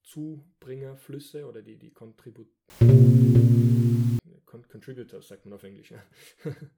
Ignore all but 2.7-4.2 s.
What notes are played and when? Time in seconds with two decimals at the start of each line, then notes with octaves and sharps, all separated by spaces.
2.81 A#2
2.89 C3
3.35 A#2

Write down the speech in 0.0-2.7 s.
Zubringerflüsse oder die, die Contribu